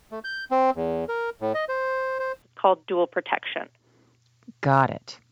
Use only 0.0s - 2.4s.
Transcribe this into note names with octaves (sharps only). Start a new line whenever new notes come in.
A3
G6
C4
E2
A#4
A2
D#5
C5
C5